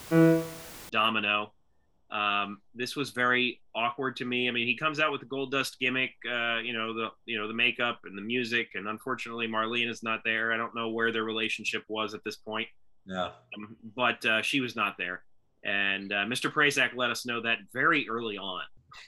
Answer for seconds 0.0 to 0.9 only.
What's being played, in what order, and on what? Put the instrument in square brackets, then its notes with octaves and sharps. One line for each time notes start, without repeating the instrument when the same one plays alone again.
[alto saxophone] E3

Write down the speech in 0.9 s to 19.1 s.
Domino. Um, this was very awkward to me. I mean, he comes out with the Goldust gimmick, uh, you know, the you know the makeup and the music, and unfortunately, Marlene is not there. I don't know where their relationship was at this point. Yeah, um, but uh, she was not there, and uh, Mr. Prazak let us know that very early on.